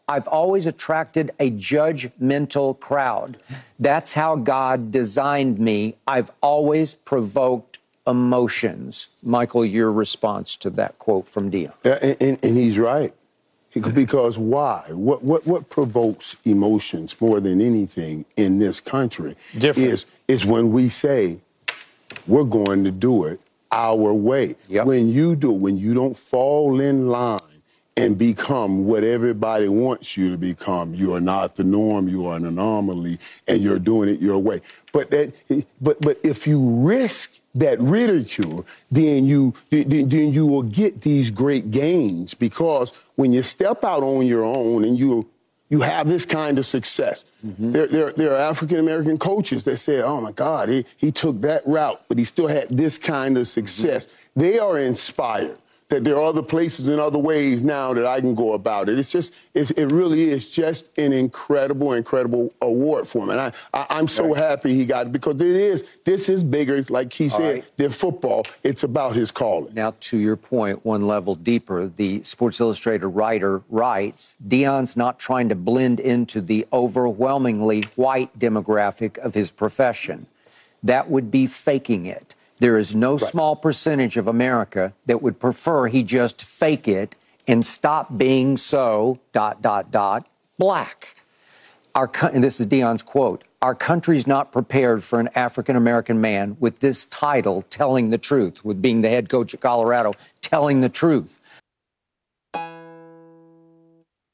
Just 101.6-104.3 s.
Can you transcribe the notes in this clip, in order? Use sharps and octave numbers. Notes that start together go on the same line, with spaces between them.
E3 G#5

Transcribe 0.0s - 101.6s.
I've always attracted a judgmental crowd. That's how God designed me. I've always provoked emotions. Michael, your response to that quote from Deion. And, and, and he's right. Because why? What, what, what provokes emotions more than anything in this country Different. is, is when we say, we're going to do it our way. Yep. When you do, when you don't fall in line and become what everybody wants you to become, you are not the norm. You are an anomaly, and you're doing it your way. But that, but but if you risk that ridicule, then you then then you will get these great gains because when you step out on your own and you you have this kind of success. Mm-hmm. There, there, there are African American coaches that say, oh my God, he, he took that route, but he still had this kind of mm-hmm. success. They are inspired that there are other places and other ways now that I can go about it. It's just, it's, it really is just an incredible, incredible award for him. And I, I, am so happy he got it because it is, this is bigger, like he said, right. than football. It's about his calling. Now, to your point, one level deeper, the Sports Illustrated writer writes Deion's not trying to blend into the overwhelmingly white demographic of his profession. That would be faking it. There is no small percentage of America that would prefer he just fake it and stop being so dot dot dot black. Our and this is Deion's quote. Our country's not prepared for an African American man with this title telling the truth, with being the head coach of Colorado, telling the truth.